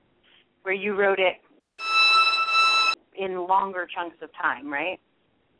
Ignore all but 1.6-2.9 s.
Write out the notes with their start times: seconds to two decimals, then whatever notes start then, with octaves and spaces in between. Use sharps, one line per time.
1.83 E6
2.51 E6